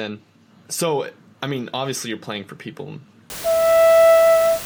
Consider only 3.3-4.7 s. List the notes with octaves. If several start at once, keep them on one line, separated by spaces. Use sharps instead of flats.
E5